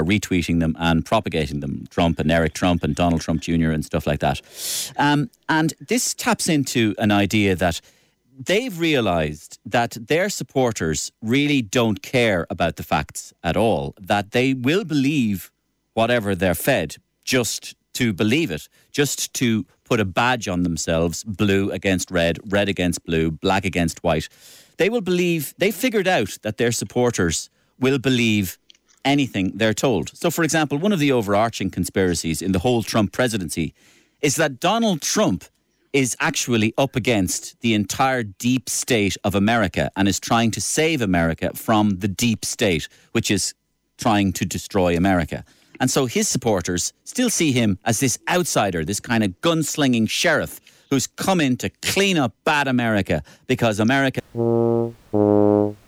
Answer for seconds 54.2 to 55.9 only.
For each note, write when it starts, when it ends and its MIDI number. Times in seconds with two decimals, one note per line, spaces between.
54.36 54.85 46
55.14 55.65 44